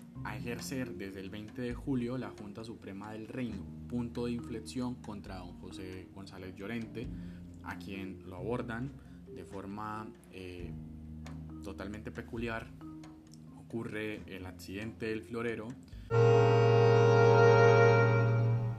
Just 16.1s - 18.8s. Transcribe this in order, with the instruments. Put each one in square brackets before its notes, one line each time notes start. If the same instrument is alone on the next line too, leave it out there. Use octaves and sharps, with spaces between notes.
[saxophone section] G2 C#3 [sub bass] A#2 [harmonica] A#4